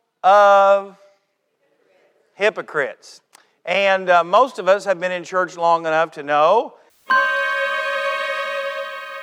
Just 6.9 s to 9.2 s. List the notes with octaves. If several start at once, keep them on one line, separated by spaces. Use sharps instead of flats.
C#5 D#5 C6 G6